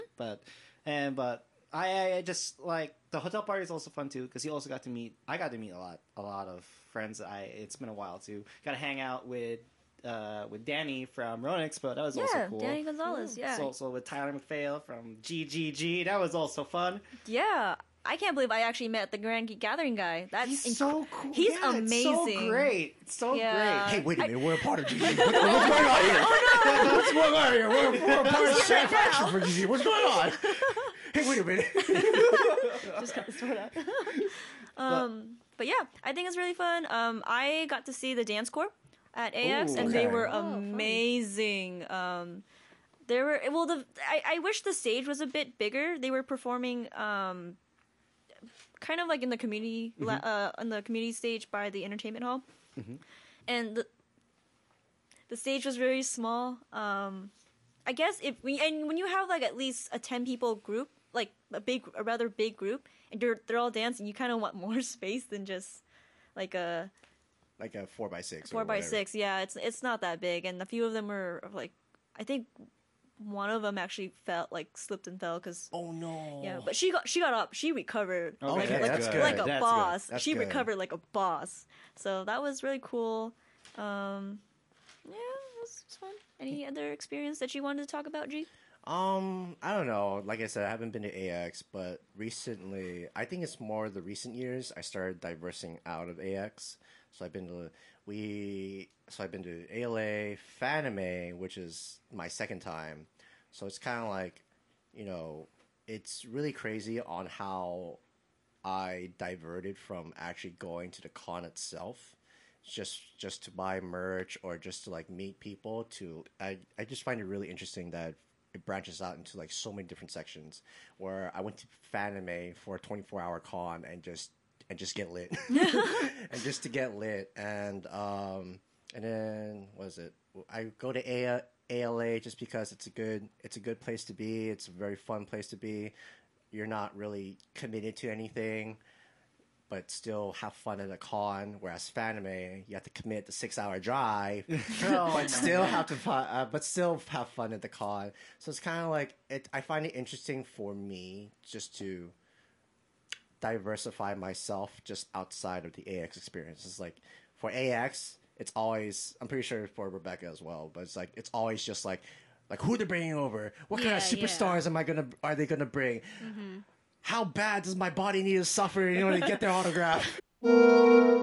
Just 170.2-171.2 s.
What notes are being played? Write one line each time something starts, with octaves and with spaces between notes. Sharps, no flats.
A3 B3 A#4